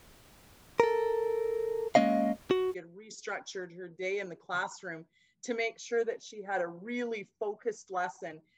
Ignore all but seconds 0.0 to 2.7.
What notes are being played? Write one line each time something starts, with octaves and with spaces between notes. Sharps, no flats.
A4 A#4
G#3 A#3 C#4 D#5 F5
F#4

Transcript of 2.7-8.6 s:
had restructured her day in the classroom to make sure that she had a really focused lesson,